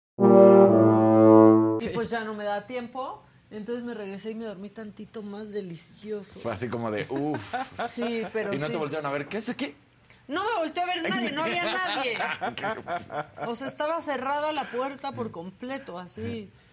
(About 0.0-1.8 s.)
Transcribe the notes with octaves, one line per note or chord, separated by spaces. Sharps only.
A#2 G3
A2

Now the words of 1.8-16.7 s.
Y pues ya no me da tiempo, entonces me regresé y me dormí tantito más delicioso. Fue así como de, uff. Sí, pero y no sí. te voltearon a ver, ¿qué es aquí? No me volteó a ver nadie, no había nadie. O sea, estaba cerrada la puerta por completo, así,